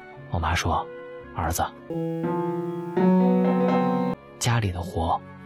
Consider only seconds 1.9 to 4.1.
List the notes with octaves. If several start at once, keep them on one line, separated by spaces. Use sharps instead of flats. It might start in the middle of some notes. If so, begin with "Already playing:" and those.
Already playing: E3
F3
F#3
B3
C4
B3
C4